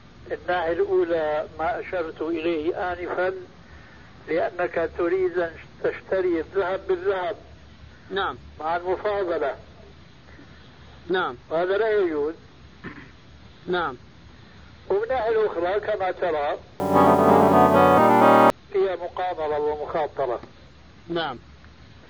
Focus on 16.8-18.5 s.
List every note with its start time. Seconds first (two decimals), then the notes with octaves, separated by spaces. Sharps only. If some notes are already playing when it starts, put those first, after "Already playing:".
Already playing: F#2 D3 G3
16.95 B3 C#4
17.06 A3 B3
17.17 A3 B3
17.28 G#3 A#3
17.40 G3 A3
17.51 A3 B3
17.74 B3 C#4
17.96 A#2 G3 D#4
18.08 D4
18.20 C#4 D#4